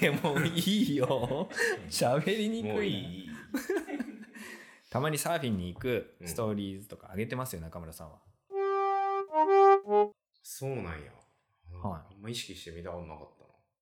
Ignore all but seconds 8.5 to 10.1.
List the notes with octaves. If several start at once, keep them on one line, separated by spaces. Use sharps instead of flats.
G4
D#4
G4
G#3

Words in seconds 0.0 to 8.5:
いや、もういいよ。喋りにい。くい。たまにサーフィンに行くうんストーリーズとか上げてますよ、中村さんは。